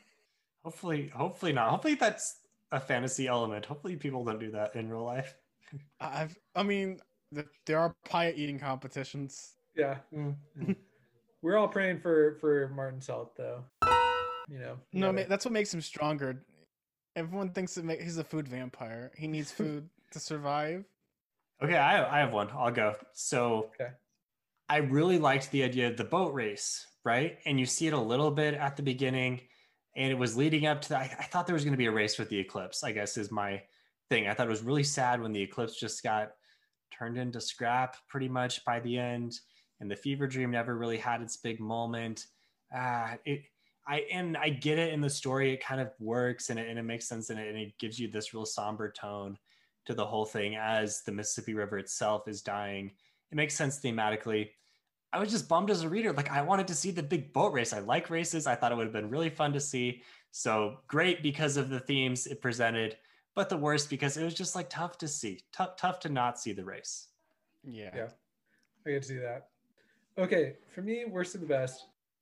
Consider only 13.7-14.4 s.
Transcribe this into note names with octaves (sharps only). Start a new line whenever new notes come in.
B4 A#5 E6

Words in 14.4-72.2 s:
You know. No, gotta- ma- that's what makes him stronger. Everyone thinks that ma- he's a food vampire. He needs food to survive. Okay, I I have one. I'll go. So Okay. I really liked the idea of the boat race, right? And you see it a little bit at the beginning, and it was leading up to that. I, I thought there was going to be a race with the eclipse. I guess is my thing. I thought it was really sad when the eclipse just got turned into scrap pretty much by the end, and the fever dream never really had its big moment. Ah, it. I and I get it in the story. It kind of works and it, and it makes sense and it, and it gives you this real somber tone to the whole thing as the Mississippi River itself is dying. It makes sense thematically. I was just bummed as a reader. Like I wanted to see the big boat race. I like races. I thought it would have been really fun to see. So great because of the themes it presented, but the worst because it was just like tough to see. Tough, tough to not see the race. Yeah. Yeah. I get to see that. Okay, for me, worst of the best.